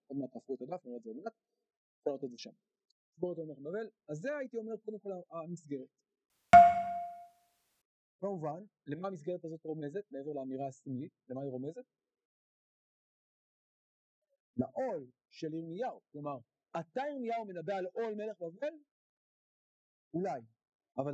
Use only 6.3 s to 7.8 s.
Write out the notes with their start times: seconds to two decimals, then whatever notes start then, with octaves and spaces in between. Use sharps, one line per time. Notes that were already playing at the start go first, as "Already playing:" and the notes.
6.53 F5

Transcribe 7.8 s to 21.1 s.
כמובן, למה המסגרת הזאת רומזת, מעבר לאמירה הסמלית, למה היא רומזת? לעול של ירמיהו, כלומר, אתה ירמיהו מנבא על עול מלך בבל? אולי, אבל